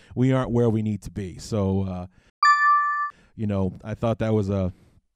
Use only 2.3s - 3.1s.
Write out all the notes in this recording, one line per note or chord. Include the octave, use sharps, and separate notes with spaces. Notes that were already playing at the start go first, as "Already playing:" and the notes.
D6 A6